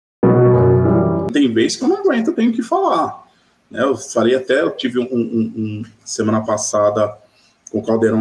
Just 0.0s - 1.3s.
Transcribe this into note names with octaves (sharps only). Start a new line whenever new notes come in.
B2 F#3 B3
F#2
E3 G3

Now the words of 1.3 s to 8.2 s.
tem vez que eu não aguento, eu tenho que falar. Né? Eu falei até, eu tive um, um, um semana passada com o Caldeirão